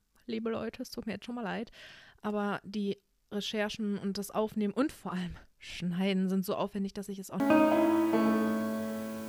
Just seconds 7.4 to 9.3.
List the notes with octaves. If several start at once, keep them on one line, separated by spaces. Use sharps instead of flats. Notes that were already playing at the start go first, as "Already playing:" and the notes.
Already playing: A3 C#4
D#4
E4
A3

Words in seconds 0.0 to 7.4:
liebe Leute, es tut mir jetzt schon mal leid, aber die Recherchen und das Aufnehmen und vor allem Schneiden sind so aufwendig, dass ich es auch